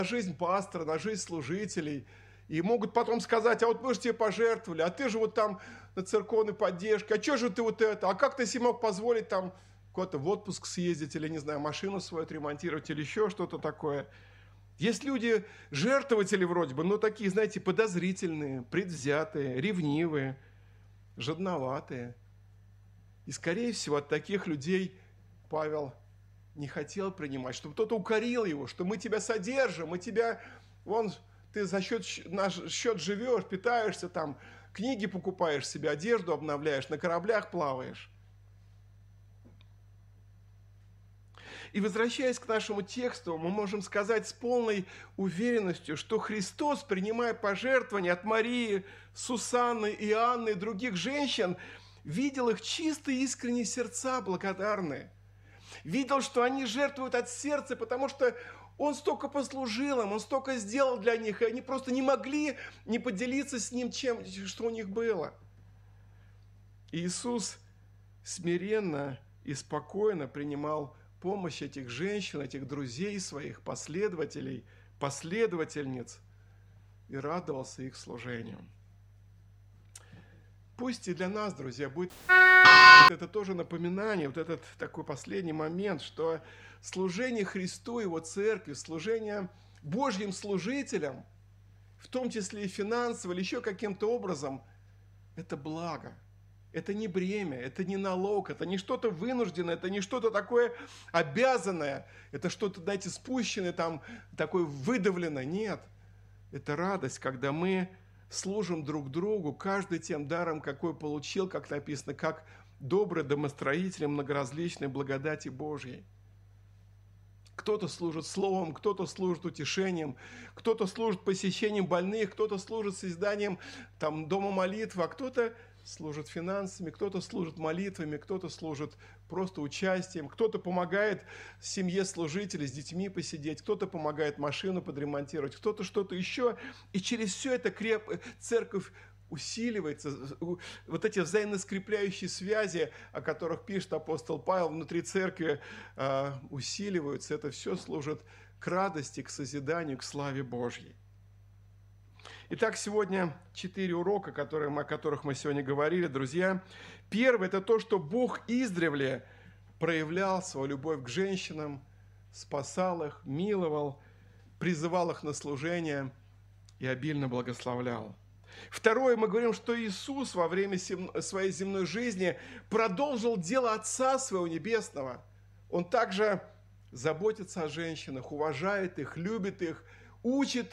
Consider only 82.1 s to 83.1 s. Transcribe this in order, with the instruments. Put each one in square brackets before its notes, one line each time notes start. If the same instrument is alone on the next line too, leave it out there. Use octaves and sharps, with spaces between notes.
[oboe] F#4
[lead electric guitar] D3 C5